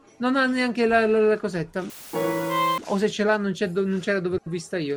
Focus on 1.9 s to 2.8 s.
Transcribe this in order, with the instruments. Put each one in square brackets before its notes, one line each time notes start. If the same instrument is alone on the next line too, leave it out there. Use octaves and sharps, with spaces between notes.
[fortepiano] E3 A#4 C#5 [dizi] B4
[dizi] C5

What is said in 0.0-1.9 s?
Non ha neanche la, la- la cosetta.